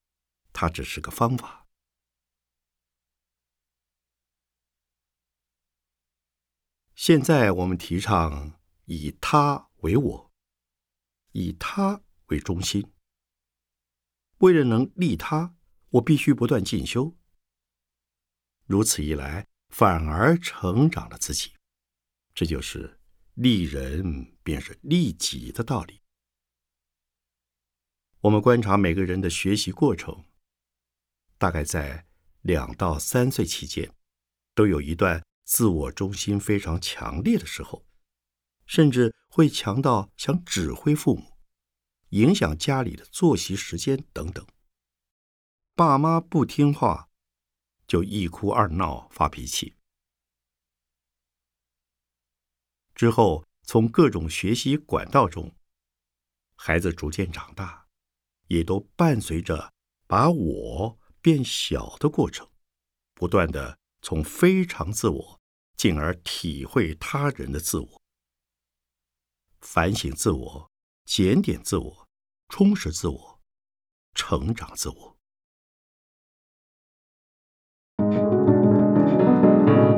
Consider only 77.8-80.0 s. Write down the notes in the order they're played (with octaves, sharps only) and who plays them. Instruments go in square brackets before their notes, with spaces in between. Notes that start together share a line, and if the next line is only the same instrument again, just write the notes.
[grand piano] G#2 [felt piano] G#3
[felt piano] G#3
[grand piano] A2
[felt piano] F#4
[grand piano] C#3
[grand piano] G#2 B2 [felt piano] D4
[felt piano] G#3
[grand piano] B2 D3
[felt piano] G#3
[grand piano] C#3 E3 [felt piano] D4
[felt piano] B2
[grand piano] D3 F#3
[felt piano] B3
[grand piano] D3 F#3 [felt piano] G#3
[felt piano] D4
[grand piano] A2 C#3
[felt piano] B2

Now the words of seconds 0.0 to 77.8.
它只是个方法。现在我们提倡以他为我，以他为中心。为了能利他，我必须不断进修。如此一来，反而成长了自己。这就是利人便是利己的道理。我们观察每个人的学习过程，大概在两到三岁期间，都有一段自我中心非常强烈的时候，甚至会强到想指挥父母。影响家里的作息时间等等，爸妈不听话，就一哭二闹发脾气。之后，从各种学习管道中，孩子逐渐长大，也都伴随着把我变小的过程，不断的从非常自我，进而体会他人的自我，反省自我。检点自我，充实自我，成长自我。